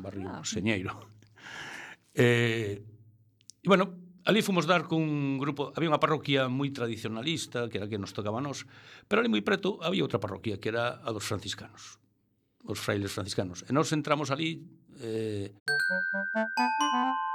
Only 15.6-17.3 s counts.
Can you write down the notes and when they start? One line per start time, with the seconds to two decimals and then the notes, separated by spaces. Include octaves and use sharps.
15.68 D3 G6
15.80 F#6
15.90 F#3
16.14 G3
16.35 A3
16.57 B3 A5
16.80 D4 C6
16.93 B3
17.03 C4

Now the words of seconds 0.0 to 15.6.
barrio ah. señeiro. eh, e, bueno, Ali fomos dar cun grupo, había unha parroquia moi tradicionalista, que era a que nos tocaba a nós, pero ali moi preto había outra parroquia, que era a dos franciscanos, os frailes franciscanos. E nós entramos ali, eh,